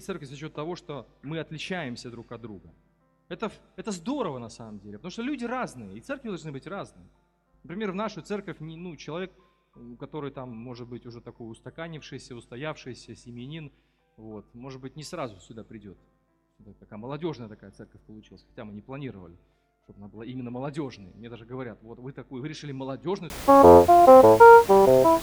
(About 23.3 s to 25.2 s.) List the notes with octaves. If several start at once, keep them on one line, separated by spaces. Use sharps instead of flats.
C#4
F2
F4
C4
A2
A#4
G3
C3
E4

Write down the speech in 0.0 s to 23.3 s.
церкви за счет того, что мы отличаемся друг от друга. Это, это здорово на самом деле, потому что люди разные, и церкви должны быть разные. Например, в нашу церковь ну, человек, который там, может быть, уже такой устаканившийся, устоявшийся семьянин, вот, может быть, не сразу сюда придет. Сюда такая молодежная такая церковь получилась, хотя мы не планировали, чтобы она была именно молодежной. Мне даже говорят, вот вы такую, вы решили молодежную